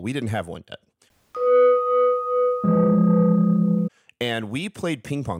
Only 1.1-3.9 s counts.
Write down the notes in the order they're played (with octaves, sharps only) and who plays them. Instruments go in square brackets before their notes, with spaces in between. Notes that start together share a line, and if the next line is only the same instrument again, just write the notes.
[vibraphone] B4 D#6
[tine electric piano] E3 F3 G#3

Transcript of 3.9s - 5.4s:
And we played ping pong.